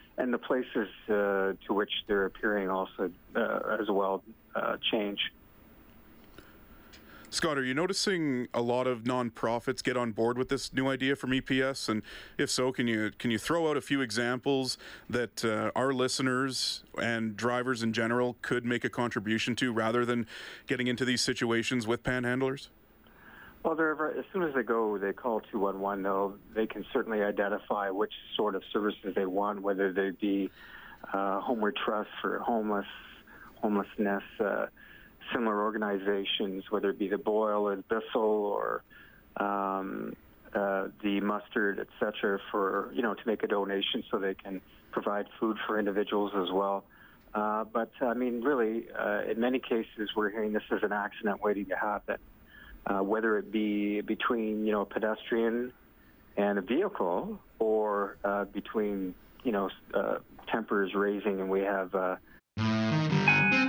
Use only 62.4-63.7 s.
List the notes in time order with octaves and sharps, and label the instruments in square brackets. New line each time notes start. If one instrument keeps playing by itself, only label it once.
[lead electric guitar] A2
D#3
D3 G3
[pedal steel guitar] F#5 G#5
[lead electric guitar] C4